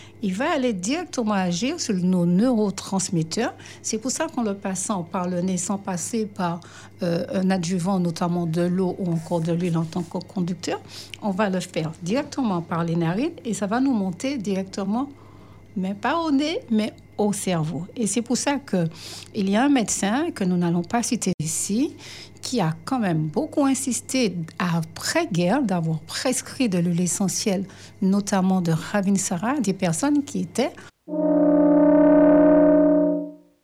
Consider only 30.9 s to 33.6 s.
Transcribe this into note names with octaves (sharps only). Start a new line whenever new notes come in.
F3 D4 D#4